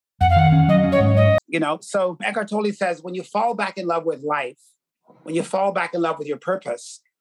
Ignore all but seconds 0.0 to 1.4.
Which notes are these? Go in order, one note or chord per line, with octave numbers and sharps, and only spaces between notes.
F2 F#5
F5
D#3 F#5
C#4
F#3 D#5
C#4
C#5
G#2
D#5